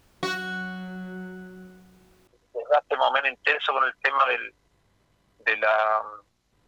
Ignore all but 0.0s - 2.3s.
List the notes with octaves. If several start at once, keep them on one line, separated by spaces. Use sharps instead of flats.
F#3 F#4